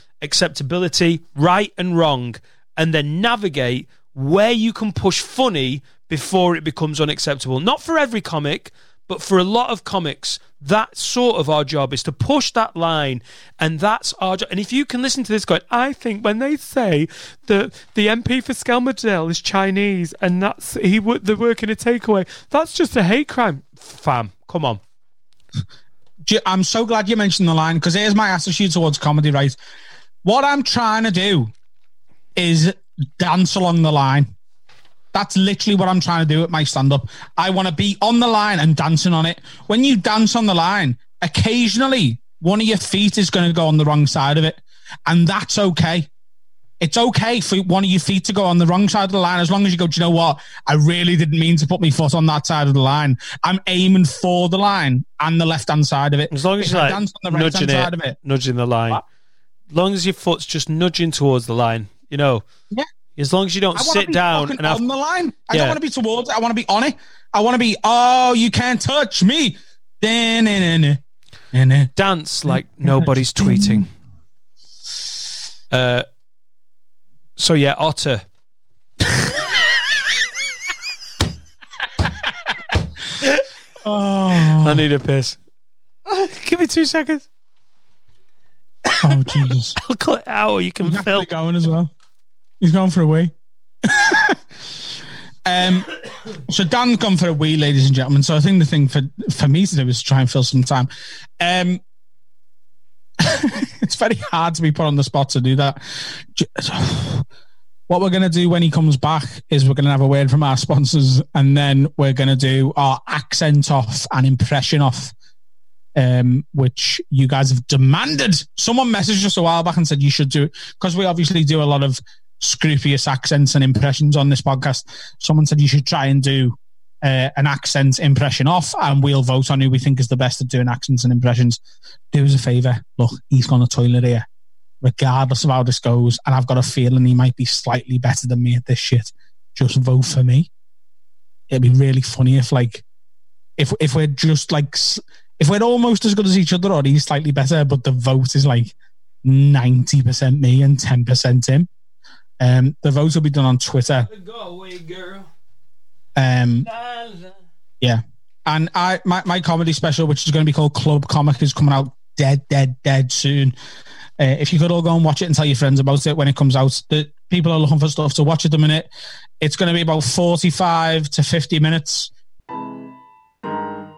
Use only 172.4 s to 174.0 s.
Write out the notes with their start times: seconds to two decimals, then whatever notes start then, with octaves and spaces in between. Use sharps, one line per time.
172.49 C3 E3 G#3 A5 B5
173.43 G2 D#3 G#3 A#5 C6